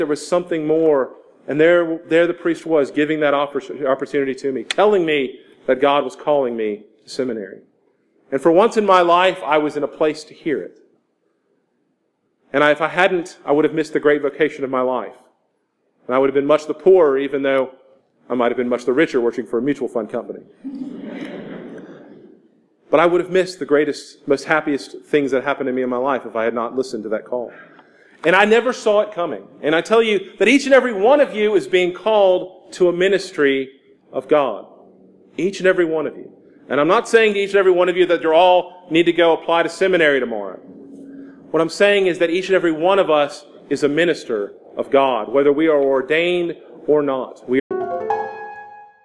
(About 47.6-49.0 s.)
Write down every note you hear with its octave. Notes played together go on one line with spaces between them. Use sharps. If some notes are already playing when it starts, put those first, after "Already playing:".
F#4
F5
C5
A4
G#5